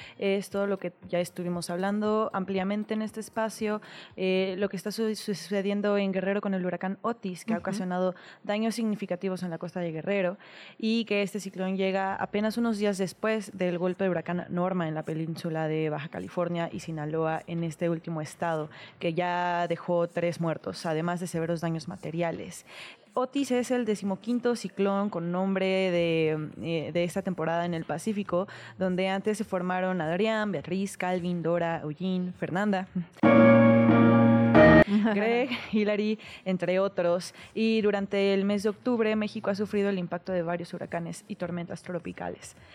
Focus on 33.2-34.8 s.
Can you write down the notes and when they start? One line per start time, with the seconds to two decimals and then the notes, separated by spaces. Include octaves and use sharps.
33.23 A#2 A#3 C#4 C#5
33.89 A#2 A#3 C#4
34.54 D#2 C#3 E3 A#3 D#4 D#5